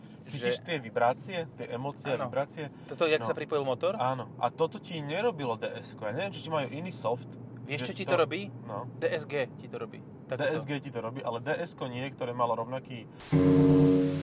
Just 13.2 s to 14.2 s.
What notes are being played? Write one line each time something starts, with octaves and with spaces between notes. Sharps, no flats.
F#2 D3 D#3